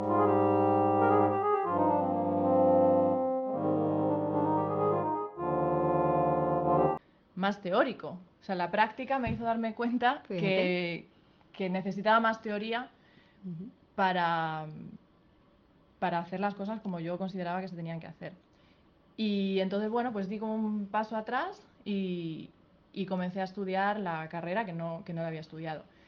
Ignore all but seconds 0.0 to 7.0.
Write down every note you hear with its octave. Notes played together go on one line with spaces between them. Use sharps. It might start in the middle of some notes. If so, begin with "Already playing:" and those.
Already playing: G#2 G3
F4
G#4
G4
A#4
G#4
G4
G4
G#4
G4
G2 F3 F4
D#4
D4
C4
A#3
A#3
A#3
C4
G#3
G#2 D#3 G3 A#3
C4
A#3
G#3
C4
D4
D4
D4
D#4
G4
G#4
G#4
F4
D#4
G#4
D#2 D3 F3 F4
F4
G4